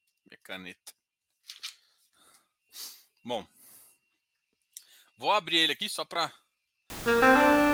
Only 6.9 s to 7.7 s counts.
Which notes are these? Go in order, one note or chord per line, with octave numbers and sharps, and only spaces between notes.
A#3
C4
D4